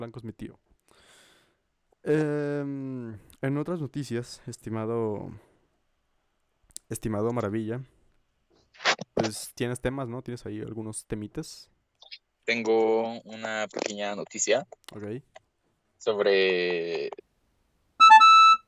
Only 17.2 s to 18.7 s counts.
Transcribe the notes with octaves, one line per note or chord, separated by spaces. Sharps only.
E6
A5
E6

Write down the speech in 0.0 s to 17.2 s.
Blanco es mi tío. Em, en otras noticias, estimado, estimado Maravilla, pues tienes temas, ¿no? Tienes ahí algunos temitas, Tengo una pequeña noticia ¿ok? sobre